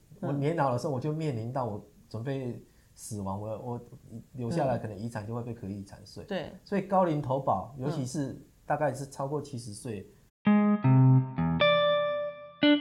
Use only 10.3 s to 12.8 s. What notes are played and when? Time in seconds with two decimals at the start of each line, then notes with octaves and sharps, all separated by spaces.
10.47 G#3
10.84 C3
11.38 E2
11.61 D5
12.63 D4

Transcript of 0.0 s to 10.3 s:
我年老的时候我就面临到我准备死亡，我我留下来可能遗产就会被课遗产税。对，所以高龄投保，尤其是大概是超过七十岁，